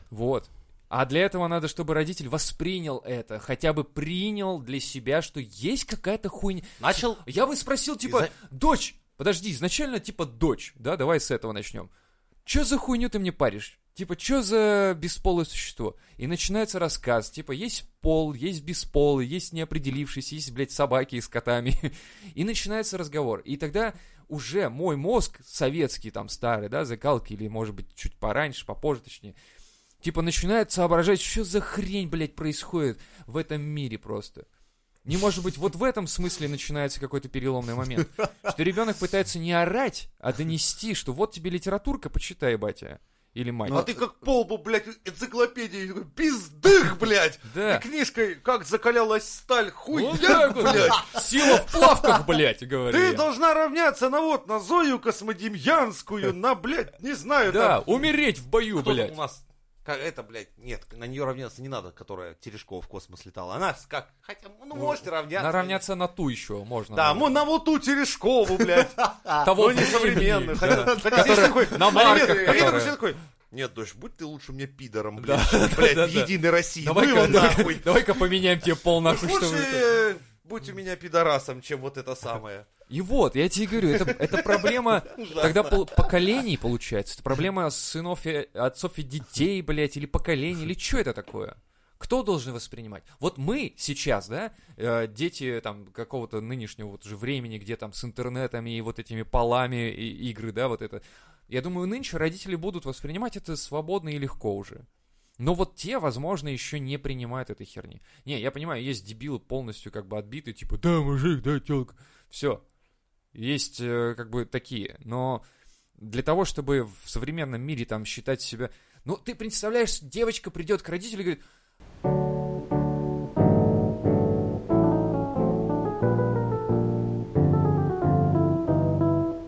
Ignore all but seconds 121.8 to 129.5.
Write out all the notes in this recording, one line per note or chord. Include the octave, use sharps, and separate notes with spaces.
D2 D3 F#3 D4
D2 D3 F#3 D4
A1 G2 D3 F#3 A3 D#4
A1 G2 D3 F#3 A3
A1 A2 F#3 A3 E4
D4
D#4
C#4
A1 A2 F#3 A3 C4
D4
G#4
A#1 A#2 G3 B4
B4
A#4
A4
A#1 A#2 G3
G1 F2 D3 G3
A4
G#4
G4
F#4
G1 F2 D3 G3 F4
E4
G1 G2 E3 D#4
E4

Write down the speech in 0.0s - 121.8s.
вот. А для этого надо, чтобы родитель воспринял это, хотя бы принял для себя, что есть какая-то хуйня. Начал? Я бы спросил, типа, за- дочь, подожди, изначально, типа, дочь, да, давай с этого начнем. Чё за хуйню ты мне паришь? Типа, чё за бесполое существо? И начинается рассказ, типа, есть пол, есть бесполый, есть неопределившийся, есть, блядь, собаки с котами. И начинается разговор. И тогда уже мой мозг, советский, там, старый, да, закалки, или, может быть, чуть пораньше, попозже, точнее, типа, начинает соображать, что за хрень, блядь, происходит в этом мире просто. Не может быть, вот в этом смысле начинается какой-то переломный момент. Что ребенок пытается не орать, а донести, что вот тебе литературка, почитай, батя. Или мать. А ты как полбу, блядь, энциклопедии, пиздых, блядь! Да. И книжкой «Как закалялась сталь», Вот так вот, блядь! Сила в плавках, блядь, говорю Ты я. должна равняться на вот, на Зою Космодемьянскую, на, блядь, не знаю, Да, там, умереть в бою, кто блядь. у нас, как это, блядь, нет, на нее равняться не надо, которая Терешкова в космос летала. Она как, хотя, ну, можете равняться. Наравняться на ту еще можно. Да, ну на вот ту Терешкову, блядь. Того Ну, не современную. на марках, такой, нет, дочь, будь ты лучше мне пидором, блядь, блядь. Единой России. Ну Давай-ка, поменяем тебе пол нахуй, что Лучше будь у меня пидорасом, чем вот это самое. И вот, я тебе говорю, это, это проблема тогда пол- поколений получается. Это проблема сынов и отцов и детей, блядь, или поколений, или что это такое? Кто должен воспринимать? Вот мы сейчас, да, э, дети там какого-то нынешнего вот уже времени, где там с интернетами и вот этими полами и игры, да, вот это. Я думаю, нынче родители будут воспринимать это свободно и легко уже. Но вот те, возможно, еще не принимают этой херни. Не, я понимаю, есть дебилы полностью как бы отбитые, типа, да, мужик, да, телка. Все. Есть э, как бы такие. Но для того, чтобы в современном мире там считать себя... Ну, ты представляешь, девочка придет к родителю и говорит,